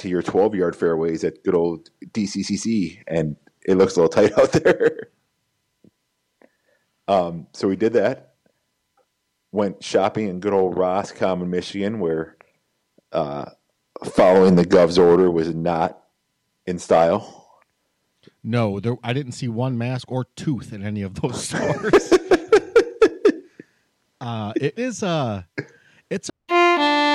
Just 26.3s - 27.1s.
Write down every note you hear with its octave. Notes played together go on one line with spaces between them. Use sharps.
F4
D4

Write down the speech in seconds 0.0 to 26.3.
to your 12 yard fairways at good old DCCC and it looks a little tight out there. um, so we did that. Went shopping in good old Roscommon, Michigan, where uh, following the Gov's order was not in style. no, there I didn't see one mask or tooth in any of those stores. uh, it is a it's